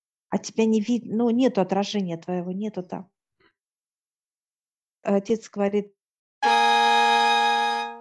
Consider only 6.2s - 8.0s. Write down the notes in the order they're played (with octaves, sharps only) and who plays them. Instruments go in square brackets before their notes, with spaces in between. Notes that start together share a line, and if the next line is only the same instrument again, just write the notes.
[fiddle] A#3 D#6 [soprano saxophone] G#5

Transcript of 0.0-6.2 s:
а тебя не видно, ну, нету отражения твоего, нету там. Отец говорит,